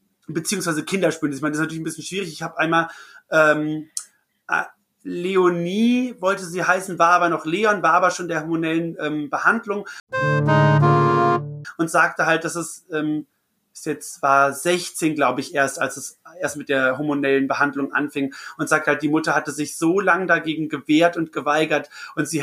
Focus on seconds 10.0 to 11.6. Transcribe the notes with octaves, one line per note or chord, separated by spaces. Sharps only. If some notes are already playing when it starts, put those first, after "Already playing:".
A2 D3 C5
G#3 D#4
C#3 A#3 F4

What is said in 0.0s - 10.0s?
beziehungsweise Kinder spüren das. Ich meine, das ist natürlich ein bisschen schwierig. Ich habe einmal ähm, äh, Leonie wollte sie heißen, war aber noch Leon, war aber schon der hormonellen ähm, Behandlung